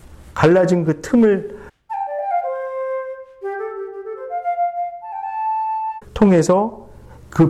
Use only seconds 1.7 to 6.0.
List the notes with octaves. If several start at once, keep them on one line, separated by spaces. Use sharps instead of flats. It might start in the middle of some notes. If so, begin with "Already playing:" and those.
A5
G5
D5
G5
F5
C5
G4
A4
G4
G4
A4
C5
F5
F5
F5
F5
A5
G5
A5